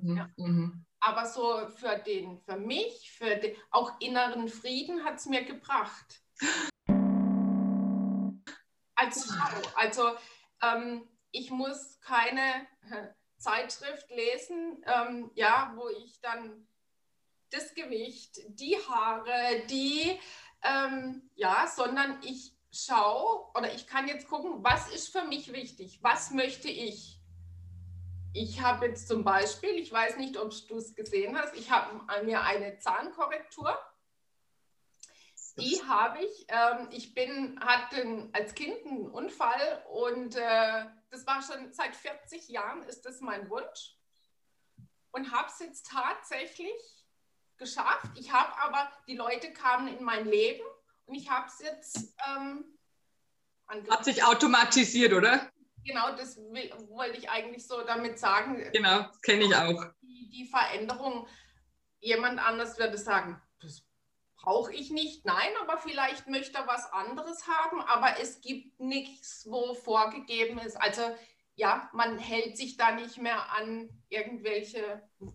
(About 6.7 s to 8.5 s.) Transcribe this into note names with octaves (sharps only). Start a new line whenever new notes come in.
G3 A#3 C4